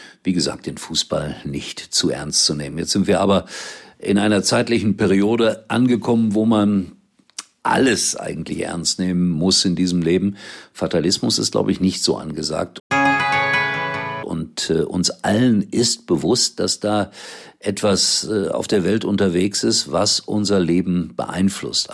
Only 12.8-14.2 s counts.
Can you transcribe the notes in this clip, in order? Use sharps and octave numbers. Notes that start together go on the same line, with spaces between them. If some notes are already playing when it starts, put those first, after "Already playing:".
C#3 G#4
G#4
C#3
B4
A2 C#5
A2 B4
E3
A2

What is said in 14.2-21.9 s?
Und äh, uns allen ist bewusst, dass da etwas äh, auf der Welt unterwegs ist, was unser Leben beeinflusst.